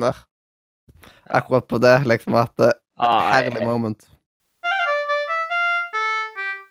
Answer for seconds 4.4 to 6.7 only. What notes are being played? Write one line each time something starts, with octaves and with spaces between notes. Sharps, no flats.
F5
G5
F5
D5
D5
E5
F5
A4
G4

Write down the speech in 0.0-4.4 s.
der. Akkurat på det, liksom at det Ah, Herlig jeg, moment.